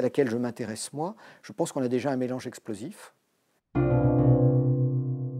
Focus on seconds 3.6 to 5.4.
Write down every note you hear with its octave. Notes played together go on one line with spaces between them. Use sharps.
C2 D4 F4
B2
B2
C2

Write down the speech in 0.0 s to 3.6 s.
laquelle je m'intéresse moi, je pense qu'on a déjà un mélange explosif